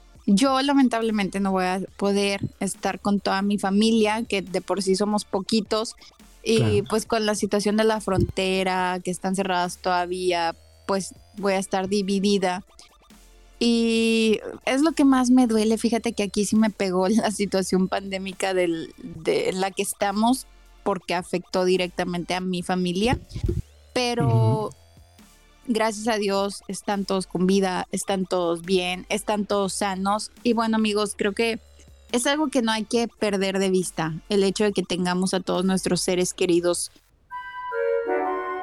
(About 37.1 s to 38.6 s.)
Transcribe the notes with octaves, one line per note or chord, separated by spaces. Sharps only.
B5 G6
A#4 C#5 F6
D4 E4 F#4 A#4
F#4 C6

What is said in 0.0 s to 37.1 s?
yo lamentablemente no voy a poder estar con toda mi familia, que de por sí somos poquitos, y pues con la situación de la frontera, que están cerradas todavía, pues voy a estar dividida. Y es lo que más me duele. Fíjate que aquí sí me pegó la situación pandémica del, de la que estamos porque afectó directamente a mi familia. Pero gracias a Dios están todos con vida, están todos bien, están todos sanos. Y bueno amigos, creo que es algo que no hay que perder de vista. El hecho de que tengamos a todos nuestros seres queridos